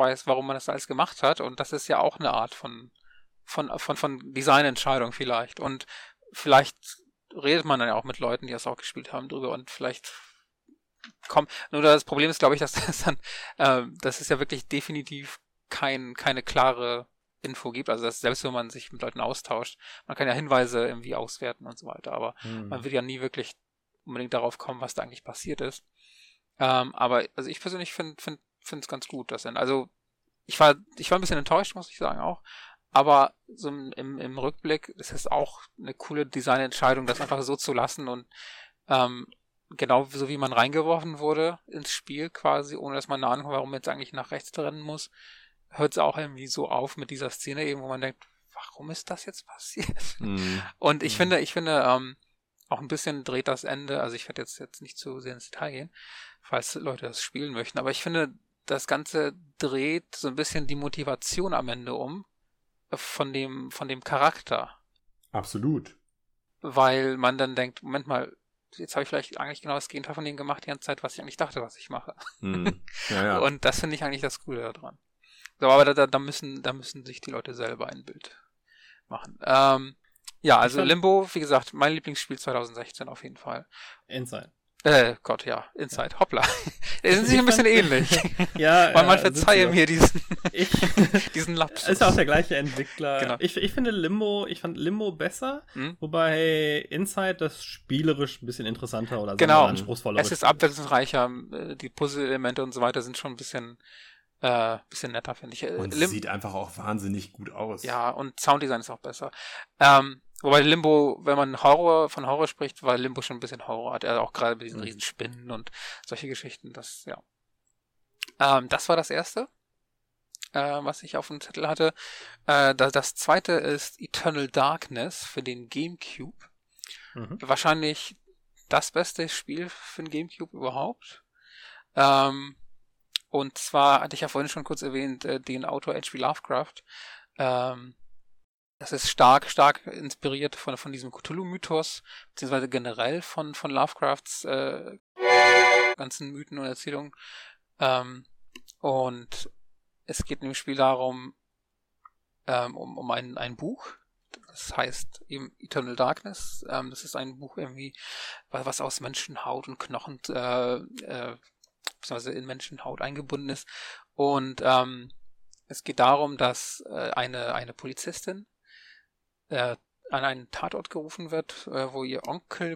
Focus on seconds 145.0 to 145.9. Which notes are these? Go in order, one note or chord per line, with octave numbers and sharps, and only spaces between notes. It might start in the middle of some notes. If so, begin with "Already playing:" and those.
F#4 B4 D5 F#5 G#5 C7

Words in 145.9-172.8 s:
ganzen Mythen und Erzählungen. Ähm, und es geht in dem Spiel darum, ähm, um, um ein, ein Buch, das heißt eben Eternal Darkness. Ähm, das ist ein Buch irgendwie, was aus Menschenhaut und Knochen, äh, äh, beziehungsweise in Menschenhaut eingebunden ist. Und ähm, es geht darum, dass äh, eine, eine Polizistin äh, an einen Tatort gerufen wird, äh, wo ihr Onkel,